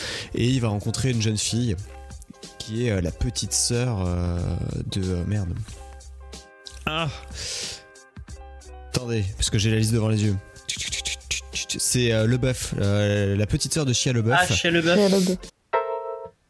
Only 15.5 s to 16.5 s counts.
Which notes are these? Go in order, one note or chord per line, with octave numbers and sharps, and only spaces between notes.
A4 A#4 C5 E5 A#5 E6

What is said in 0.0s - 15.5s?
Et il va rencontrer une jeune fille qui est la petite sœur de merde. Ah Attendez, parce que j'ai la liste devant les yeux. C'est euh, Leboeuf, euh, la petite sœur de Shia Leboeuf, Ah, Shia LeBeouf.